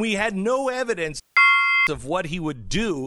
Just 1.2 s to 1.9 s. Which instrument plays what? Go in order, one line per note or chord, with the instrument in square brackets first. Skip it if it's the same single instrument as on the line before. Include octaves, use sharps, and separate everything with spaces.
[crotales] C#6 F6 C7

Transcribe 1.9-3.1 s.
of what he would do